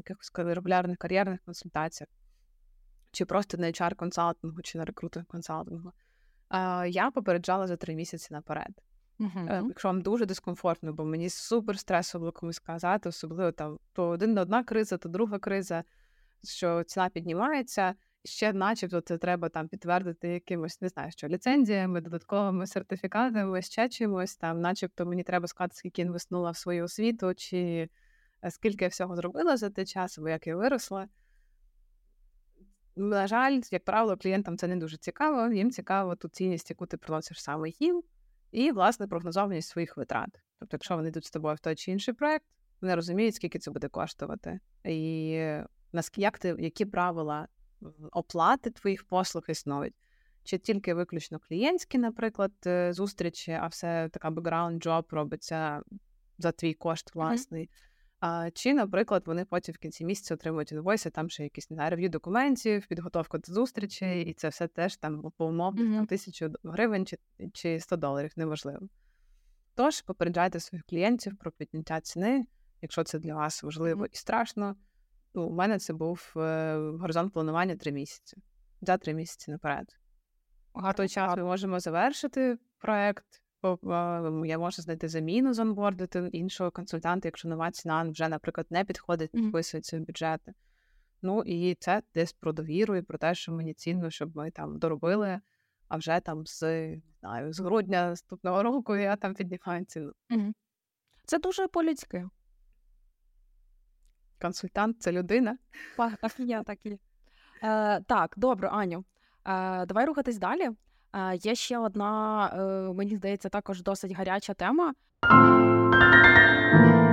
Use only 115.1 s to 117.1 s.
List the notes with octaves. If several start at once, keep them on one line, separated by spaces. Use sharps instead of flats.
F6
A2 F3 C4 C6 E6
G6
F6 A6
G6 A#6
A6 C7
G6 A#6
A2 E3 A#3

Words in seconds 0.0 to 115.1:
якихось регулярних кар'єрних консультаціях, чи просто на HR консалтингу, чи на рекрутинг консалтингу, е, я попереджала за три місяці наперед. Е, Якщо вам дуже дискомфортно, бо мені супер стресово було комусь сказати, особливо там то один одна криза, то друга криза, що ціна піднімається, ще, начебто, це треба там підтвердити якимось, не знаю, що ліцензіями, додатковими сертифікатами, ще чимось. Там, начебто, мені треба сказати, скільки інвестнула в свою освіту, чи е, скільки я всього зробила за той час, або як я виросла. На жаль, як правило, клієнтам це не дуже цікаво. Їм цікаво ту цінність, яку ти приносиш саме їм, і, власне, прогнозованість своїх витрат. Тобто, якщо вони йдуть з тобою в той чи інший проект, вони розуміють, скільки це буде коштувати, і наскільки як ти, які правила оплати твоїх послуг існують. Чи тільки виключно клієнтські, наприклад, е, зустрічі, а все така job робиться за твій кошт власний. А, чи, наприклад, вони потім в кінці місяця отримують інвойси, там ще якісь не знаю, рев'ю документів, підготовка до зустрічей, і це все теж там по умовних там, тисячу гривень чи, чи 100 доларів, неважливо. Тож попереджайте своїх клієнтів про підняття ціни, якщо це для вас важливо Мгм. і страшно. Ну, у мене це був е, горизонт планування три місяці. За три місяці наперед. В той час ми можемо завершити проект. Я можу знайти заміну, зонбордити іншого консультанта, якщо нова ціна вже, наприклад, не підходить, вписується в бюджети. Ну і це десь про довіру і про те, що мені цінно, щоб ми там доробили, а вже там з, не знаю, з грудня наступного року я там піднімаю ціну. Це дуже по-людськи. Консультант це людина. Так і є, так і є. Е, так, добре, Аню. Е, давай рухатись далі. Е, є ще одна, е, мені здається, також досить гаряча тема,